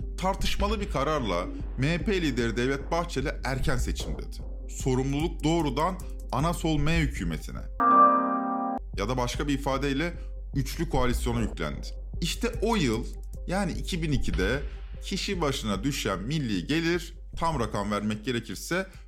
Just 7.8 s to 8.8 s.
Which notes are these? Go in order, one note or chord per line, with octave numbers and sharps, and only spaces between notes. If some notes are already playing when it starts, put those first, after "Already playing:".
Already playing: A#3 C4 D#4
G3